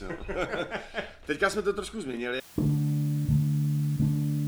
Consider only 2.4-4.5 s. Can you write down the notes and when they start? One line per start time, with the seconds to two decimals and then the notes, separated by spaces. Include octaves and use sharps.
2.58 D3 A3 D4
3.28 D3 A3 D4
3.99 D3 A3 D4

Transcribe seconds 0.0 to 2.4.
No. Teďka jsme to trošku změnili,